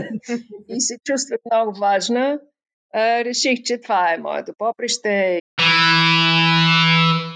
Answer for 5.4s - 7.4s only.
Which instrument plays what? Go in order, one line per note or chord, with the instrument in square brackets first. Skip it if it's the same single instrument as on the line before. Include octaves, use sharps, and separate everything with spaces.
[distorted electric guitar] E3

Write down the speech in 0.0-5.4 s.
и се чувствах много важна, реших, че това е моето поприще.